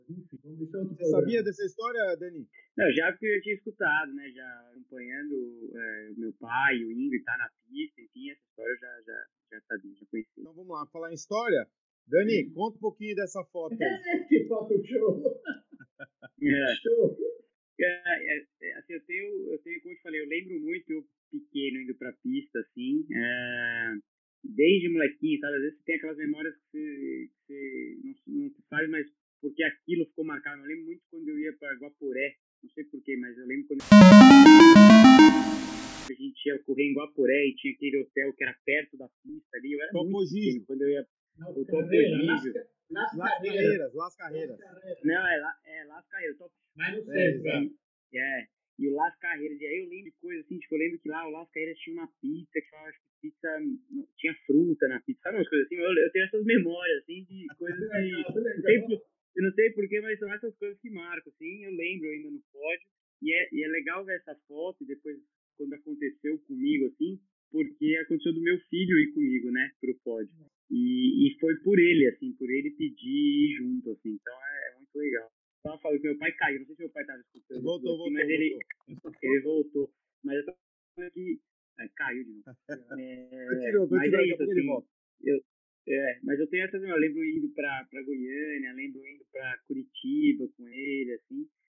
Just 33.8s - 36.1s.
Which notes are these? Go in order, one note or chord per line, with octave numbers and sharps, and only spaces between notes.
G#3
F#3
G#3
C4
C#4
D#4
E4
G#3
A3
C4
D#4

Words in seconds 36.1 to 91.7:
a gente ia correr em Guaporé e tinha aquele hotel que era perto da pista ali. Eu era Topo muito pequeno quando eu ia. Não, o Topo Gigio. Las, Las Carreiras, Las Carreiras. Não, é, é Las Carreiras. Mas não sei, é, é, e o Las Carreiras. E aí eu lembro de coisas assim, tipo, eu lembro que lá o Las Carreiras tinha uma pizza, que falava, que pizza tinha fruta na pizza, sabe umas coisas assim? Eu, eu tenho essas memórias, assim, de coisas que. eu não sei porquê, mas são essas coisas que marcam, assim. Eu lembro ainda no pódio. E é, e é legal ver essa foto, e depois, quando aconteceu comigo, assim, porque aconteceu do meu filho ir comigo, né, pro pódio. E, e foi por ele, assim, por ele pedir ir junto, assim. Então é, é muito legal tava falando que meu pai caiu, não sei se meu pai tava escutando. Voltou, voltou, mas ele, voltou. ele voltou. Mas eu tô falando que. É, caiu de novo. É, continua, continua, é isso, assim, ele. Eu, é, mas eu tenho essas. Eu lembro indo pra, pra Goiânia, lembro indo pra Curitiba com ele, assim.